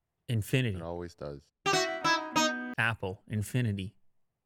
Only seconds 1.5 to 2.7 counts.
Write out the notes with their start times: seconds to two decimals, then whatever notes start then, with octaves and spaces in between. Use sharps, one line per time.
1.66 G4
1.73 E4 F#4
2.04 D#4 E4
2.36 B3 D#4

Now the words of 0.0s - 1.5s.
Infinity, It always does.